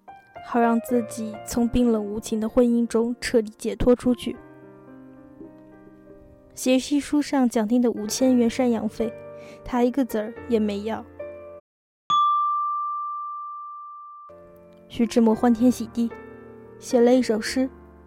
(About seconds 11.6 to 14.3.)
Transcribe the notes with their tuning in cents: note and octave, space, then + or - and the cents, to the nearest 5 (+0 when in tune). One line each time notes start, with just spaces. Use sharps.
D6 +5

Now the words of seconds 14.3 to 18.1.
徐志摩欢天喜地，写了一首诗